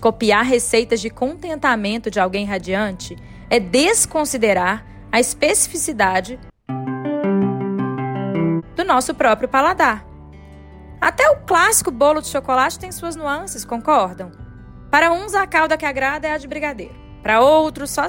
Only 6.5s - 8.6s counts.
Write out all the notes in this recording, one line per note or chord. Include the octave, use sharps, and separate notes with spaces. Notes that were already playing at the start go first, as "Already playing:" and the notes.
C3
C3
D4
G3
C3
G3
C3
C3
G3
E3